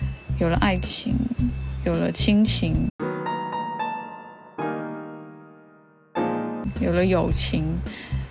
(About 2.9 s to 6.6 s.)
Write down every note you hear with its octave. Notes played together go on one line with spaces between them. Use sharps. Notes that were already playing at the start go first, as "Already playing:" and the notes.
D#3 F#3 B3
A#5
A#5
A5
D#3 G3 A#3 D#4 G#5
A#2 F3 G#3 C4 D#4 A5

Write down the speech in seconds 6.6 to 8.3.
有了友情，